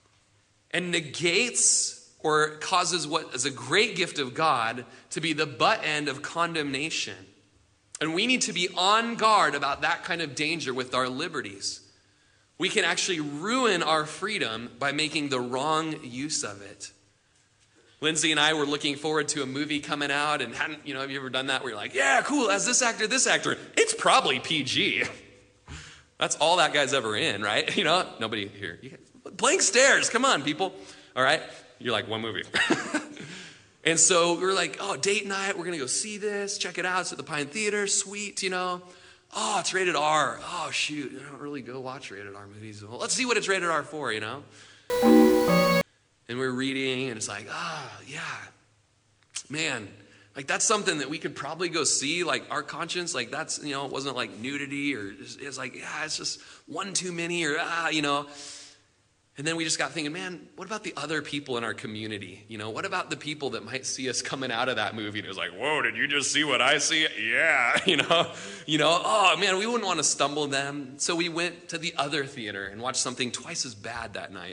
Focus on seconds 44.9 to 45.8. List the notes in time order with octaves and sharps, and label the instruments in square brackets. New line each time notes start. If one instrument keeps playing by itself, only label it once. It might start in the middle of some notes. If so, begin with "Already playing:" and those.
Already playing: [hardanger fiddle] B4
[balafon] A#3 D#4 F#4
[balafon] F3 [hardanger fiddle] C#5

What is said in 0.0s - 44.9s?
and negates or causes what is a great gift of God to be the butt end of condemnation. And we need to be on guard about that kind of danger with our liberties. We can actually ruin our freedom by making the wrong use of it. Lindsay and I were looking forward to a movie coming out, and hadn't, you know, have you ever done that where you're like, yeah, cool, as this actor, this actor, it's probably PG. That's all that guy's ever in, right? You know, nobody here. Blank stares. Come on, people. All right. You're like, one movie. and so we are like, oh, date night. We're going to go see this. Check it out. It's at the Pine Theater. Sweet, you know. Oh, it's rated R. Oh, shoot. I don't really go watch rated R movies. Well, let's see what it's rated R for, you know.